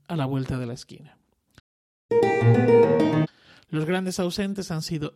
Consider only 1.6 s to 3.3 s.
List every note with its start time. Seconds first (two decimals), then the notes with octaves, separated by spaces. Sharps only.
2.11 A#4
2.23 G4
2.41 A#2
2.54 B3
2.68 A#4
2.83 D#2
3.00 D#4
3.13 D#3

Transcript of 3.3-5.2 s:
Los grandes ausentes han sido